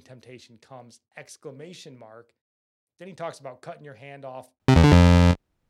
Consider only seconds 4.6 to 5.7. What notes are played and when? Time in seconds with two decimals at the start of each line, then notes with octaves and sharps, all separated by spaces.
4.68 C3
4.76 E2
4.84 D3
4.92 F2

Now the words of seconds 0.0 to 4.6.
temptation comes, exclamation mark. Then he talks about cutting your hand off,